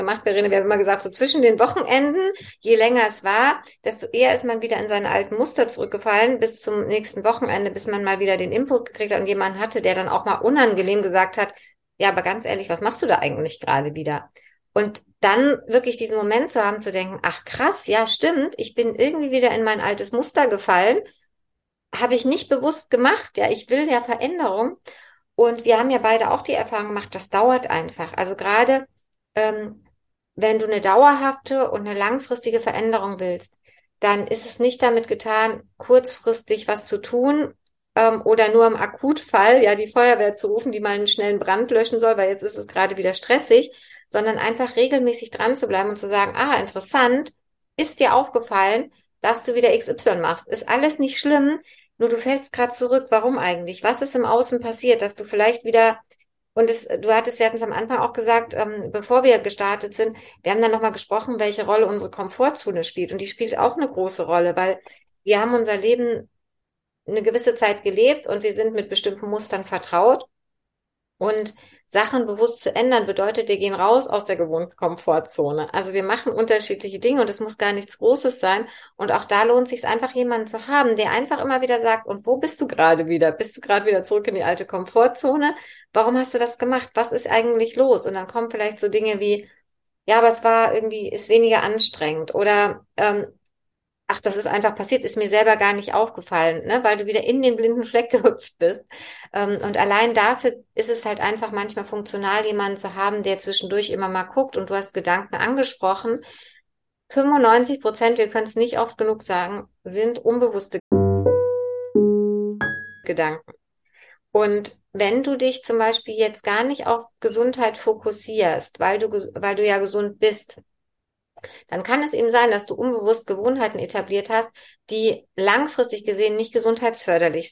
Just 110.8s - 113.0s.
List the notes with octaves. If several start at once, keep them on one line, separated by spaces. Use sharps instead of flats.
G2
B4
G#3
G#6